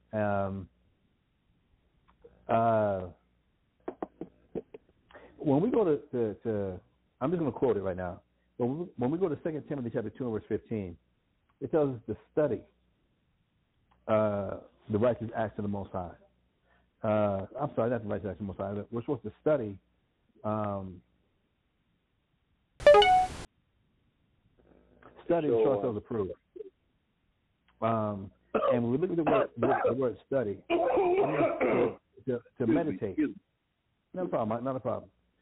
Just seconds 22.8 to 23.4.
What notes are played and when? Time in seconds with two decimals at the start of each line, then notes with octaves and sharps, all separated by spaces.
22.87 D5
22.94 G#4
23.02 F#5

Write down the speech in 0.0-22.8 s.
Um, uh, when we go to, to, to I'm just going to quote it right now. When we, when we go to 2 Timothy chapter 2 and verse 15, it tells us to study uh, the righteous acts of the Most High. Uh, I'm sorry, not the righteous acts of the Most High. But we're supposed to study um,